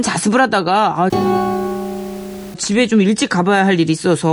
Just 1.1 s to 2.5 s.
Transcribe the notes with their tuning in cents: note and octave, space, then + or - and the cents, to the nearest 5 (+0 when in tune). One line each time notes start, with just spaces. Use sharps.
G3 +35 F#4 +0